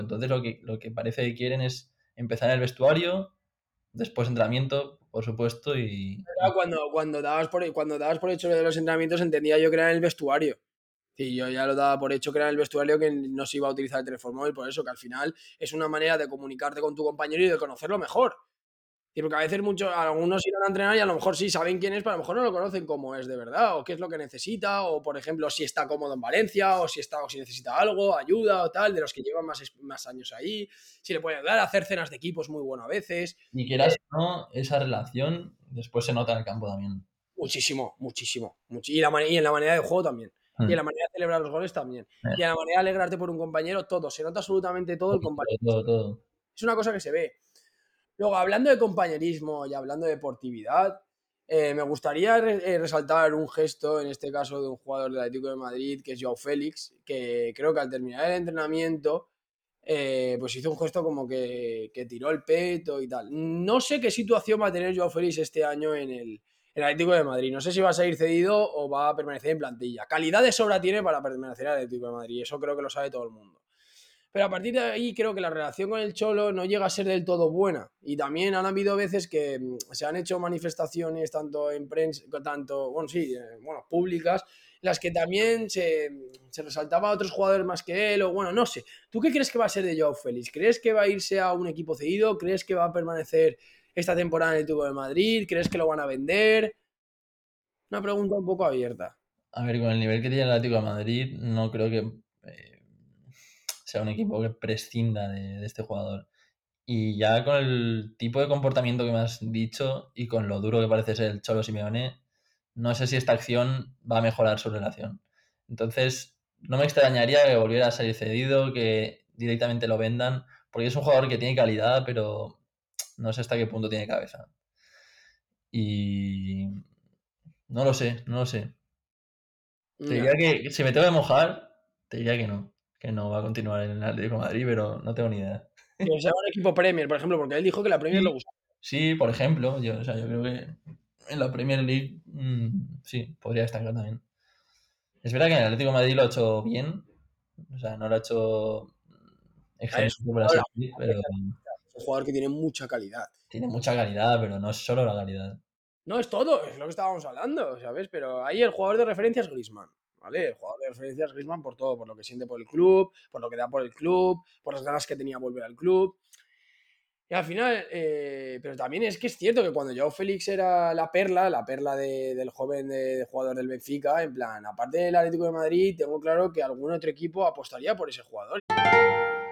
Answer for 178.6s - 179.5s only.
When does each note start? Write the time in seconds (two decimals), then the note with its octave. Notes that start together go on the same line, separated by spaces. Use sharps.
178.70 A4
178.77 G5
178.85 F5
178.92 A#4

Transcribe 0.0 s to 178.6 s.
Entonces lo que, lo que parece que quieren es empezar en el vestuario, después entrenamiento, por supuesto, y, Ya cuando, cuando, dabas por, cuando dabas por hecho de los entrenamientos, entendía yo que era en el vestuario. Sí, yo ya lo daba por hecho que era en el vestuario que no se iba a utilizar el teléfono móvil, por eso que al final es una manera de comunicarte con tu compañero y de conocerlo mejor. Porque a veces muchos, algunos irán a entrenar y a lo mejor sí saben quién es, pero a lo mejor no lo conocen cómo es de verdad, o qué es lo que necesita, o por ejemplo, si está cómodo en Valencia, o si está, o si necesita algo, ayuda o tal, de los que llevan más, más años ahí, si le puede ayudar a hacer cenas de equipo es muy bueno a veces. y quieras o no, esa relación después se nota en el campo también. Muchísimo, muchísimo. much- y, la y en la manera de juego también. Mm. Y en la manera de celebrar los goles también. Eh. Y en la manera de alegrarte por un compañero, todo. Se nota absolutamente todo el compañero. Todo, todo. Es una cosa que se ve. Luego, hablando de compañerismo y hablando de deportividad, eh, me gustaría eh, resaltar un gesto, en este caso de un jugador del Atlético de Madrid, que es Joao Félix, que creo que al terminar el entrenamiento, eh, pues hizo un gesto como que, que tiró el peto y tal. No sé qué situación va a tener Joao Félix este año en el, en el Atlético de Madrid. No sé si va a seguir cedido o va a permanecer en plantilla. Calidad de sobra tiene para permanecer al Atlético de Madrid. Eso creo que lo sabe todo el mundo. Pero a partir de ahí creo que la relación con el Cholo no llega a ser del todo buena. Y también han habido veces que mm, se han hecho manifestaciones tanto en prensa, tanto, bueno, sí, eh, bueno, públicas, las que también se, se resaltaba a otros jugadores más que él, o bueno, no sé. ¿Tú qué crees que va a ser de Joao Félix? ¿Crees que va a irse a un equipo cedido? ¿Crees que va a permanecer esta temporada en el Atlético de Madrid? ¿Crees que lo van a vender? Una pregunta un poco abierta. A ver, con el nivel que tiene el Atlético de Madrid, no creo que eh, sea un equipo que prescinda de, de este jugador. Y ya con el tipo de comportamiento que me has dicho y con lo duro que parece ser el Cholo Simeone, no sé si esta acción va a mejorar su relación. Entonces, no me extrañaría que volviera a salir cedido, que directamente lo vendan, porque es un jugador que tiene calidad, pero no sé hasta qué punto tiene cabeza. Y no lo sé, no lo sé. Te diría que si me tengo que mojar, te diría que no, que no va a continuar en el Atlético de Madrid, pero no tengo ni idea. Que sea un equipo Premier, por ejemplo, porque él dijo que la Premier Sí. le gusta. Sí, por ejemplo, yo, o sea, yo creo que en la Premier League mm, sí, podría destacar también. Es verdad que en el Atlético de Madrid lo ha hecho bien, o sea, no lo ha hecho excelente, por así decir, pero Es un jugador que tiene mucha calidad. tiene mucha calidad, pero no es solo la calidad. No, es todo, es lo que estábamos hablando, ¿sabes? Pero ahí el jugador de referencia es Griezmann, ¿vale? El jugador de referencia es Griezmann por todo, por lo que siente por el club, por lo que da por el club, por las ganas que tenía volver al club. Y al final, eh, pero también es que es cierto que cuando Joao Félix era la perla, la perla de- del joven de, de jugador del Benfica, en plan, aparte del Atlético de Madrid, tengo claro que algún otro equipo apostaría por ese jugador.